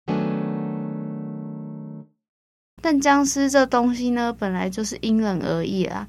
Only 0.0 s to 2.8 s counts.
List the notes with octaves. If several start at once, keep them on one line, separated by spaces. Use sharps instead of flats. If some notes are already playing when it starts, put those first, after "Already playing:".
D#3 F#3 A3 B3 D4 G#5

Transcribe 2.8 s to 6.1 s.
但僵尸这东西呢，本来就是因人而异啦。